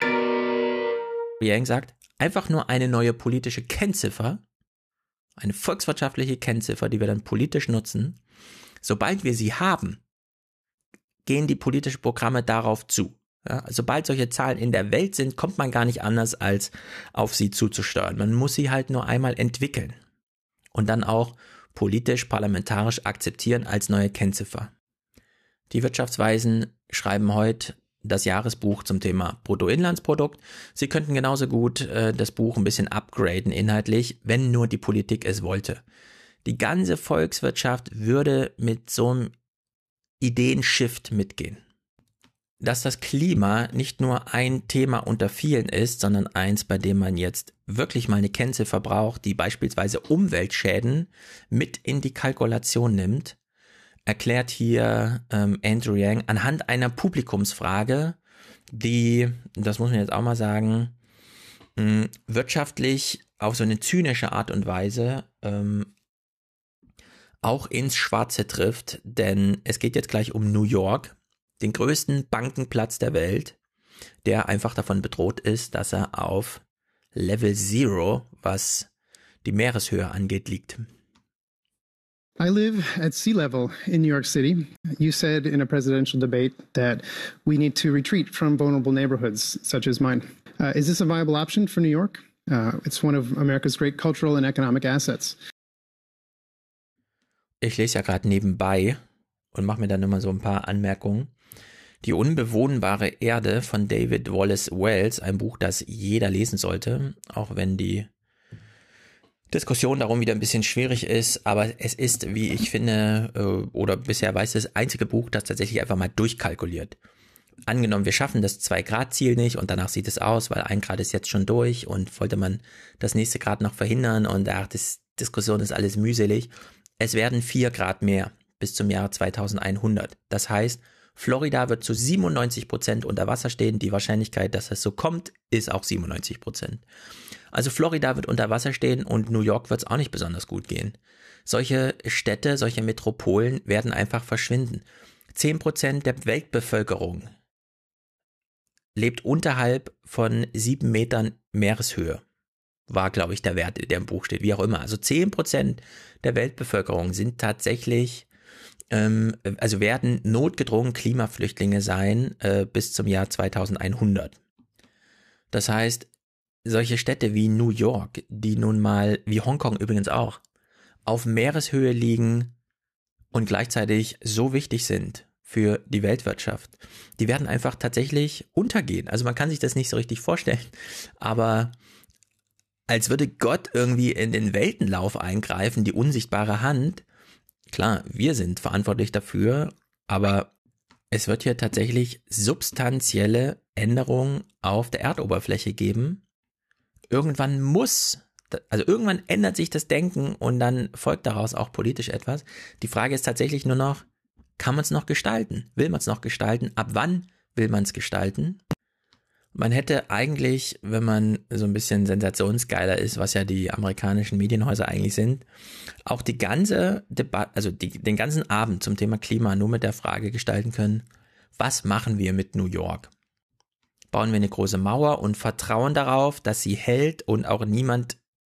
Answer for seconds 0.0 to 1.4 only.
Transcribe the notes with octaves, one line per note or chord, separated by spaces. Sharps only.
B2 A#4 B4 D5 A6 D7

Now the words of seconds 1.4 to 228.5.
Yang sagt, einfach nur eine neue politische Kennziffer, eine volkswirtschaftliche Kennziffer, die wir dann politisch nutzen. Sobald wir sie haben, gehen die politischen Programme darauf zu. Ja, sobald solche Zahlen in der Welt sind, kommt man gar nicht anders, als auf sie zuzusteuern. Man muss sie halt nur einmal entwickeln und dann auch politisch, parlamentarisch akzeptieren als neue Kennziffer. Die Wirtschaftsweisen schreiben heute das Jahresbuch zum Thema Bruttoinlandsprodukt. Sie könnten genauso gut äh, das Buch ein bisschen upgraden inhaltlich, wenn nur die Politik es wollte. Die ganze Volkswirtschaft würde mit so einem Ideenshift mitgehen. Dass das Klima nicht nur ein Thema unter vielen ist, sondern eins, bei dem man jetzt wirklich mal eine Kennziffer braucht, die beispielsweise Umweltschäden mit in die Kalkulation nimmt, erklärt hier ähm, Andrew Yang anhand einer Publikumsfrage, die, das muss man jetzt auch mal sagen, mh, wirtschaftlich auf so eine zynische Art und Weise ähm, auch ins Schwarze trifft, denn es geht jetzt gleich um New York, den größten Bankenplatz der Welt, der einfach davon bedroht ist, dass er auf Level Zero, was die Meereshöhe angeht, liegt. I live at sea level in New York City. You said in a presidential debate that we need to retreat from vulnerable neighborhoods such as mine. Uh, is this a viable option for New York? Uh, it's one of America's great cultural and economic assets. Ich lese ja gerade nebenbei und mache mir dann immer so ein paar Anmerkungen. Die unbewohnbare Erde von David Wallace Wells, ein Buch, das jeder lesen sollte, auch wenn die Diskussion darum wieder ein bisschen schwierig ist, aber es ist, wie ich finde, äh, oder bisher weiß das einzige Buch, das tatsächlich einfach mal durchkalkuliert. Angenommen, wir schaffen das 2-Grad-Ziel nicht und danach sieht es aus, weil ein Grad ist jetzt schon durch und wollte man das nächste Grad noch verhindern und ach, das Diskussion ist alles mühselig. Es werden 4 Grad mehr bis zum Jahr 2100. Das heißt, Florida wird zu 97 Prozent unter Wasser stehen. Die Wahrscheinlichkeit, dass es so kommt, ist auch 97 Prozent. Also Florida wird unter Wasser stehen und New York wird es auch nicht besonders gut gehen. Solche Städte, solche Metropolen werden einfach verschwinden. 10 Prozent der Weltbevölkerung lebt unterhalb von sieben Metern Meereshöhe. War, glaube ich, der Wert, der im Buch steht, wie auch immer. Also 10 Prozent der Weltbevölkerung sind tatsächlich ähm, also werden notgedrungen Klimaflüchtlinge sein äh, bis zum Jahr 2100. Das heißt, solche Städte wie New York, die nun mal, wie Hongkong übrigens auch, auf Meereshöhe liegen und gleichzeitig so wichtig sind für die Weltwirtschaft, die werden einfach tatsächlich untergehen. Also man kann sich das nicht so richtig vorstellen, aber als würde Gott irgendwie in den Weltenlauf eingreifen, die unsichtbare Hand, Klar, wir sind verantwortlich dafür, aber es wird hier tatsächlich substanzielle Änderungen auf der Erdoberfläche geben. Irgendwann muss, also irgendwann ändert sich das Denken und dann folgt daraus auch politisch etwas. Die Frage ist tatsächlich nur noch, kann man es noch gestalten? Will man es noch gestalten? Ab wann will man es gestalten? Man hätte eigentlich, wenn man so ein bisschen sensationsgeiler ist, was ja die amerikanischen Medienhäuser eigentlich sind, auch die ganze Debatte, also die, den ganzen Abend zum Thema Klima nur mit der Frage gestalten können, was machen wir mit New York? Bauen wir eine große Mauer und vertrauen darauf, dass sie hält und auch niemand